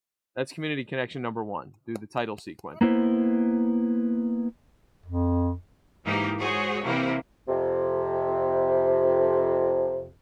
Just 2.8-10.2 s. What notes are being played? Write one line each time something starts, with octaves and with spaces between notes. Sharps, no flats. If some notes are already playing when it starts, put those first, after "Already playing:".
A#3 B3 E4 C5
F2
G#2 E3 A#3 D#4 G4
G#3 F#4 G#4 C5 C#5
C3 E3 A#3 E4
F2 C3